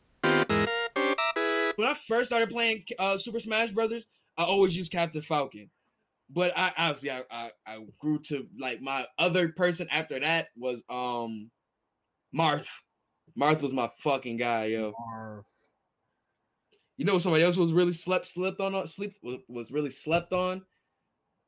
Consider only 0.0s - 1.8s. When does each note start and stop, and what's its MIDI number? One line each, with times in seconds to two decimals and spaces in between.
0.24 0.43 51
0.24 0.43 59
0.24 0.43 60
0.24 0.43 65
0.24 0.43 67
0.50 0.65 40
0.50 0.65 44
0.50 0.65 56
0.50 0.65 70
0.50 0.65 88
0.67 0.86 70
0.67 0.86 77
0.96 1.13 61
0.96 1.13 62
0.96 1.13 67
0.96 1.13 72
1.18 1.31 76
1.18 1.31 82
1.18 1.31 86
1.18 1.31 88
1.36 1.71 64
1.36 1.71 68
1.36 1.71 71